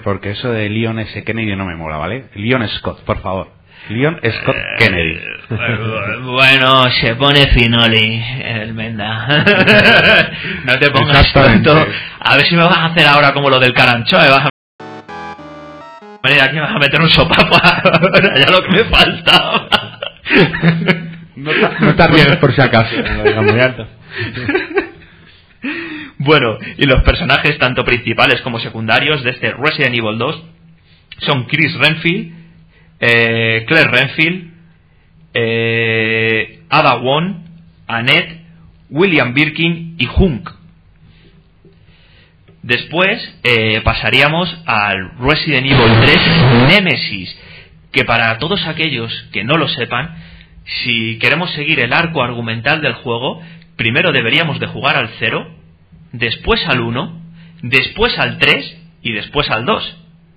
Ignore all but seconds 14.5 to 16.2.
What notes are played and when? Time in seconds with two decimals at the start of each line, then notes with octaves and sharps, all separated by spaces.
14.80 A2 D#3 F#4 A4
15.09 E2 G#3 B4 G5 G#5 D6
15.38 D#2 D4
15.81 E5 A#5
16.01 G#3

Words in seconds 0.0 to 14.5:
Porque eso de Leon S. Kennedy no me mola, ¿vale? Leon Scott, por favor. Leon Scott Kennedy. Bueno, se pone finoli el Menda. no te pongas tonto. A ver si me vas a hacer ahora como lo del carancho, me vas a